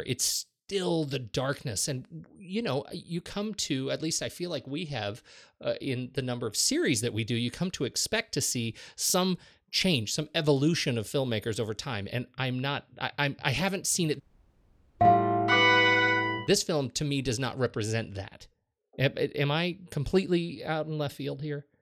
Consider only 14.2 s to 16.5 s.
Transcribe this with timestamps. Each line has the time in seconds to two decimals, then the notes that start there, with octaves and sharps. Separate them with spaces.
15.01 A2 G3 F4 F5
15.49 B4 F#5 B5 D6 D#6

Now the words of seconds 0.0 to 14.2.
It's still the darkness. And you know you come to at least i feel like we have uh, in the number of series that we do you come to expect to see some change some evolution of filmmakers over time. And i'm not I, I'm, i haven't seen it.